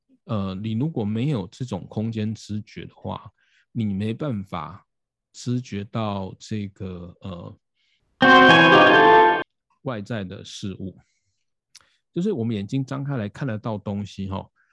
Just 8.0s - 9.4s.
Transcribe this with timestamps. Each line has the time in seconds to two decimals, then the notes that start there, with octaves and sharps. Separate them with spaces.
8.22 C4 F#4 C5
8.49 E3 C#5 G#5
8.72 D#4 F4 G4
8.87 F4 A4